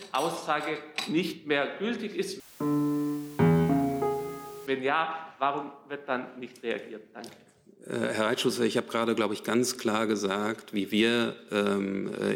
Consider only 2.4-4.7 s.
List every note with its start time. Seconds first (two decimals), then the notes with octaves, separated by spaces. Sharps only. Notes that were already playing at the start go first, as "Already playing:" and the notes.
2.60 D3
3.39 E2
3.69 C#3
4.02 G#4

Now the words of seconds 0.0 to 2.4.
Aussage nicht mehr gültig ist?